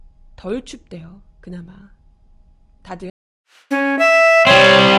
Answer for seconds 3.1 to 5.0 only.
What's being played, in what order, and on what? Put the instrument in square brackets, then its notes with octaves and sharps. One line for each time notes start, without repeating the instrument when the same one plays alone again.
[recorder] C#4
E5
[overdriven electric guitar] G3 C4 [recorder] C#5